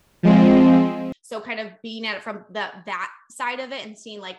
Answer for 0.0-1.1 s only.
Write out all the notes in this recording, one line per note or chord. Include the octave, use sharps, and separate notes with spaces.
F3 G#3 C4